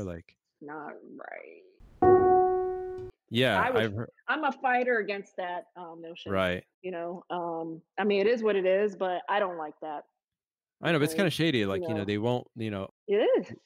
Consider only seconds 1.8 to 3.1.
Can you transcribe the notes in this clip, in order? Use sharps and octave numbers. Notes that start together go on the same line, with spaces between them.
F#4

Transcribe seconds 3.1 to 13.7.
yeah, I I've heard. I'm a fighter against that um, notion. Right. You know, um, I mean, it is what it is, but I don't like that. I know, but it's kind of shady. Like, you know, know- they won't. You know, It is.